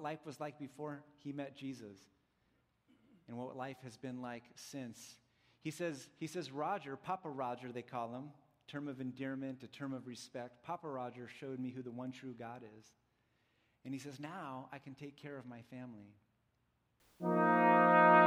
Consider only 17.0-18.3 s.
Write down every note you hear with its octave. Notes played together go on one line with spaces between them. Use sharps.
F3 A#3 D#4